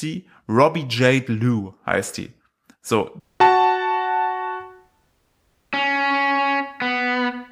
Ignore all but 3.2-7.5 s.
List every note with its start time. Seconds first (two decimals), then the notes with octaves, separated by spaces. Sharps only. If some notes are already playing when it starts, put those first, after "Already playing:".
3.40 F#4 A5
5.74 C#4
6.82 B3